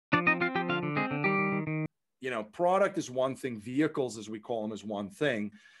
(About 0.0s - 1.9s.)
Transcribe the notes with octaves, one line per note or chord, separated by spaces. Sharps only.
F3 D4 D5
C4 D#4 D#5
C4 F4 F5
F3 G4 G5
D3 F4 F5
D3
G#3 C4 G#4
D3
D#3 G3 G4
D#3
D#3
D#3